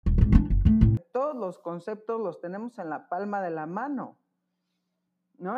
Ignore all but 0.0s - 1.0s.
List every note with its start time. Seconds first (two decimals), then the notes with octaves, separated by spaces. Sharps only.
0.06 D#1
0.18 G#2 C3
0.32 E3 D4
0.50 F#1
0.65 D#3 A3
0.81 A2 C3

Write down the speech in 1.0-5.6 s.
todos los conceptos los tenemos en la palma de la mano. ¿No?